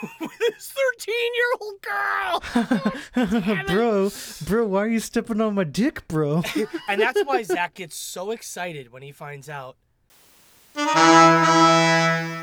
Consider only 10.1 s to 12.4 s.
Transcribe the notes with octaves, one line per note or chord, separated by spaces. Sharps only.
D4
D#4
E3 E4
E3 E4